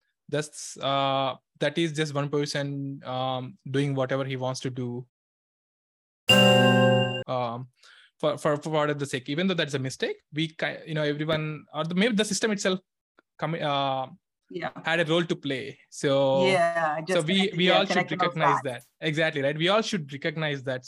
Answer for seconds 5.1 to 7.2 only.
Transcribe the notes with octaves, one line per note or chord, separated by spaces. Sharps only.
B2 G3 C5 F7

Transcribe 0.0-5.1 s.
that's uh, that is just one person um, doing whatever he wants to do.